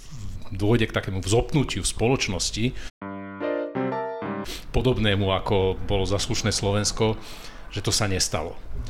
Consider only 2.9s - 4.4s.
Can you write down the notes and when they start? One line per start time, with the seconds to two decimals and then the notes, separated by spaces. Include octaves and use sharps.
3.02 G2
3.40 D4 F4 A#4 C5 D5 D#5
3.75 C3 F#3 G3 C4
3.92 A#4 E5 A5 D6
4.22 G#2 C#3 G3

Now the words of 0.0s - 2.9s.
dôjde k takému vzopnutiu v spoločnosti,